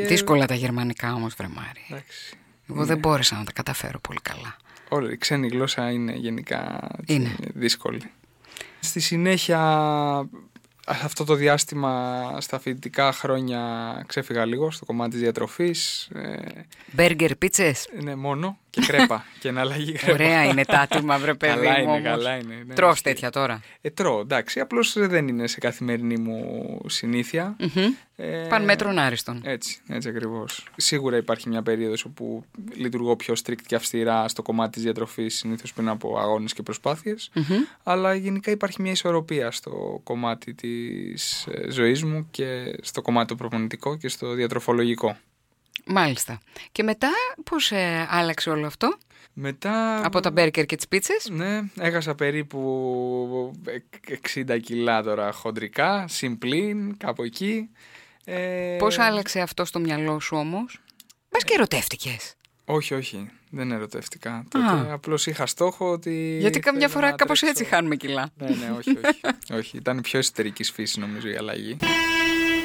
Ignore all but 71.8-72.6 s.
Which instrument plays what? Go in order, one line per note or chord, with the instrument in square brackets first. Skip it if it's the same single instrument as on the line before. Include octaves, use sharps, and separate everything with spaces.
[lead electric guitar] E4 B5